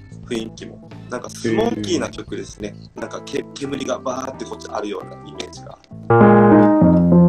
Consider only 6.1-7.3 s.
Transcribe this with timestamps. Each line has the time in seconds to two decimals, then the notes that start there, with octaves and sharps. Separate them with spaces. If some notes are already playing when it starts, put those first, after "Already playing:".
Already playing: A#2
6.21 G#3
6.51 D#4
6.81 F2
7.12 F3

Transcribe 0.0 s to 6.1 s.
雰囲気も、なんかスモーキーな曲ですね。なんかけ煙がバーってこっちあるようなイメージが。